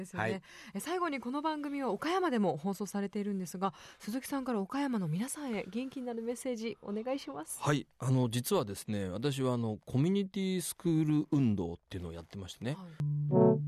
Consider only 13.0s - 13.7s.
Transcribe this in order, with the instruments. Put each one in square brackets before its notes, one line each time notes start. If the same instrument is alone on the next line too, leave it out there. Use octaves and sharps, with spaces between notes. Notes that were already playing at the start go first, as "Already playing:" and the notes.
Already playing: [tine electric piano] D3
[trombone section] B2 F#3 A3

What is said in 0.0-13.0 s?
はい。え最後にこの番組は岡山でも放送されているんですが鈴木さんから岡山の皆さんへ元気になるメッセージお願いします。はい、あの実はですね私はあのコミュニティスクール運動っていうのをやってましてね、はい。